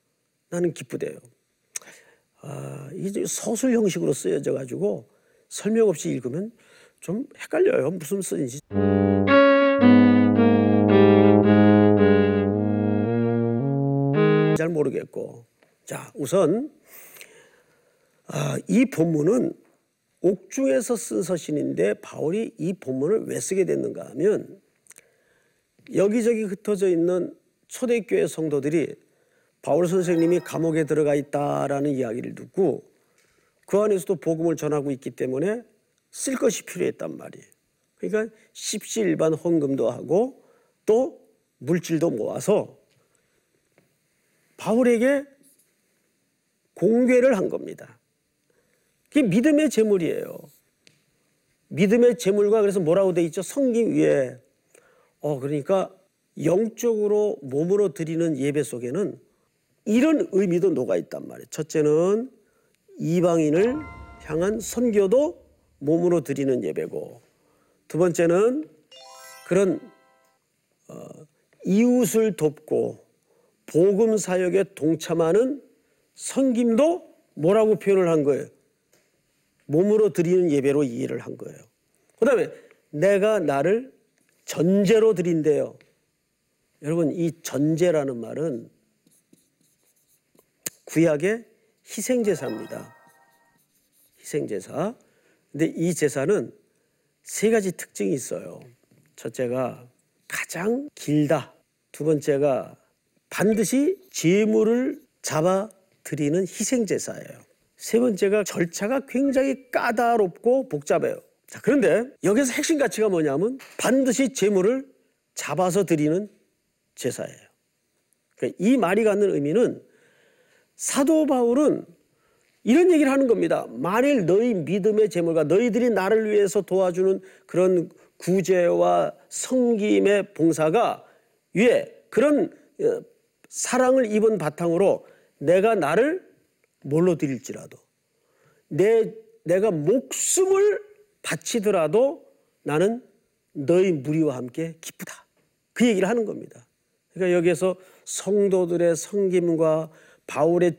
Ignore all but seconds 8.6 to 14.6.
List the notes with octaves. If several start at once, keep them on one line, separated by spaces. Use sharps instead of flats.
G2 G#3
C#4
G#2 B3
A#3
G3
G#2 G#3
G2 G#3
G#2 A#3
A#2
C#3
D#3 G#3